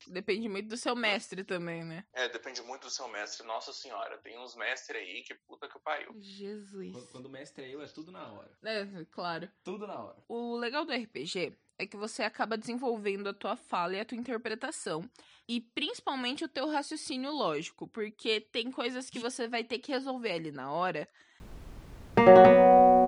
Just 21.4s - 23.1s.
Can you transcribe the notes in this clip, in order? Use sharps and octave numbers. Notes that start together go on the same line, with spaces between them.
A#3
F#3
F#4
B3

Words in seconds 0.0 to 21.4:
Depende muito do seu mestre também, né? É, depende muito do seu mestre. Nossa senhora, tem uns mestres aí que puta que pariu. Jesus. Quando, quando o mestre é eu, é tudo na hora. É, claro. Tudo na hora. O legal do RPG é que você acaba desenvolvendo a tua fala e a tua interpretação. E principalmente o teu raciocínio lógico. Porque tem coisas que você vai ter que resolver ali na hora.